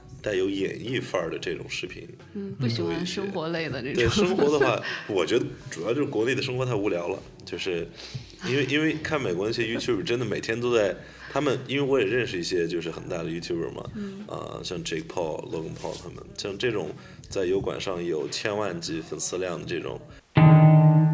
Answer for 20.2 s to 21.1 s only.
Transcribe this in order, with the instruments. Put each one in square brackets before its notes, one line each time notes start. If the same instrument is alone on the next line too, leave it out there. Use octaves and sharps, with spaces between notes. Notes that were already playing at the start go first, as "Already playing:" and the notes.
[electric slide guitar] D3 D#3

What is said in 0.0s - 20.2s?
带有演绎范儿的这种视频，嗯，不喜欢生活类的这种对。生活的话， 我觉得主要就是国内的生活太无聊了，就是 因为因为看美国那些 YouTuber 真的每天都在，他们因为我也认识一些就是很大的 YouTuber 嘛，啊、像 Jake Paul、Logan Paul 他们，像这种 在油管上有千万级粉丝量的这种，